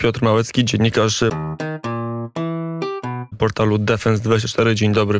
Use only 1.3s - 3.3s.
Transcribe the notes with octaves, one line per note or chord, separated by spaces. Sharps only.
D#2
D#3
A#2
E3
G4
B2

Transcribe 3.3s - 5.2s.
portalu Defense24. Dzień dobry,